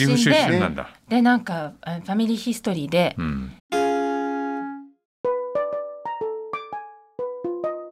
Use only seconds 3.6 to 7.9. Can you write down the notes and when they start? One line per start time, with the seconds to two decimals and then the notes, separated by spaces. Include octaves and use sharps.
3.72 C#4 F4 G#4
5.25 B4
5.55 D5
5.73 D5
6.06 A#5
6.21 A4
6.53 D6
6.73 G#5
7.19 B4
7.45 F4
7.64 D#5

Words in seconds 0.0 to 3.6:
岐阜出身なんだ。でなんかあファミリーヒストリーでうん。